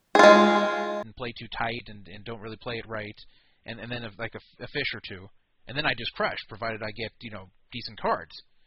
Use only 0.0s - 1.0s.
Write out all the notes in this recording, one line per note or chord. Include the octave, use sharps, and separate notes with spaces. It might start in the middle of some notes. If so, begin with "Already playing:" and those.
G#3 F4 G#4